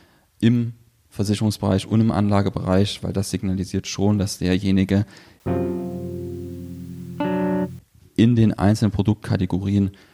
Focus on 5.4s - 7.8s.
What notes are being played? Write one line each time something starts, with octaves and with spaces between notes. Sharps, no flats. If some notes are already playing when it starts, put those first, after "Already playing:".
F#2 C3 F3
F#3 D4